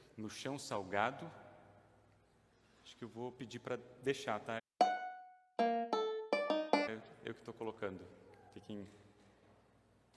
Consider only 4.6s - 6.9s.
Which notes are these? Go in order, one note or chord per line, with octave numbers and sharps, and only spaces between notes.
F#5
A#3
A4
D5
D#4
D4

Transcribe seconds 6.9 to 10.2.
Eu, eu que estou colocando. Fiquem